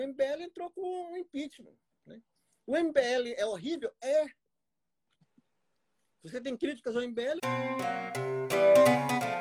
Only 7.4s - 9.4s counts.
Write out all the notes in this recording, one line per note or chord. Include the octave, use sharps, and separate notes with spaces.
B2 C4
F#3 A#3
C3
E3 G3 B3
C4
C#3 B3
B3
F3 A3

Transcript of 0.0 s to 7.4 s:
O MBL entrou com um impeachment. Né? O MBL é horrível? É. Você tem críticas ao MBL?